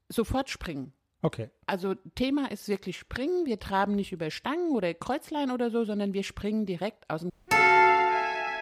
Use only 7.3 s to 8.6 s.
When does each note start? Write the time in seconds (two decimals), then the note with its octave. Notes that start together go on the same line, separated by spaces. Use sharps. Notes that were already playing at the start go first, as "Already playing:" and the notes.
7.51 F#4 A4 F5
8.12 E5 G#5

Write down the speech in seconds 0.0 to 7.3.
Sofort springen. Okay. Also Thema ist wirklich Springen. Wir traben nicht über Stangen oder Kreuzlein oder so, sondern wir springen direkt aus dem